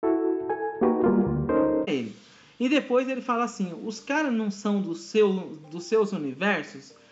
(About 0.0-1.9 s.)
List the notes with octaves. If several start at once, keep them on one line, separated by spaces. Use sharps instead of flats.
E4 F#4 A4
A4 G#5
A#3 D#4 F#4 G4 A#4 B4
G3 A#3 F4
D2
C#4 D#4 A4 A#4 C5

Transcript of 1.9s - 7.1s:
ele. E depois ele fala assim: os caras não são do seu, dos seus universos?